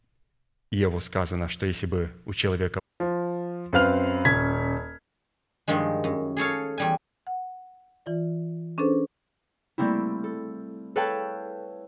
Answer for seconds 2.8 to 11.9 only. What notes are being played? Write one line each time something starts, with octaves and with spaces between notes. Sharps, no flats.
F3
F#2 C4 B4 F5 F6 F7
D#1 C#4 G#6 B6
G2 D#3 F3 G#3
F#2
G#4 A4 C#5 F5
E2 G3 G#5
F#5
E3 F4 D5
C#4 D4 G#4 A4 B4 C5
G3 A3 A#3 C4 E4
A4
A4 B4 C#5 F5 G5 A5